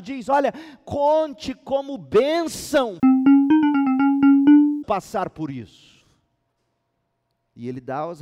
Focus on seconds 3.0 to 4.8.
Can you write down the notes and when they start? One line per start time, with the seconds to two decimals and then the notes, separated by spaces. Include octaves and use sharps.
3.03 C4
3.26 C#4
3.50 D#4
3.63 D4
3.74 C#4
3.87 C4
3.99 C#4
4.23 C#4
4.47 D4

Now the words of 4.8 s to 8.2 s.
passar por isso. E ele dá as